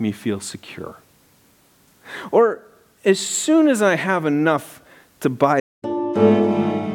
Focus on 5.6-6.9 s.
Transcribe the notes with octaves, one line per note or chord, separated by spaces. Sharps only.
D4 F4
G#2 G#3 A3 B3 A4 D5
D#3 G3 A3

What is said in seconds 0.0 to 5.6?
me feel secure. Or as soon as I have enough to buy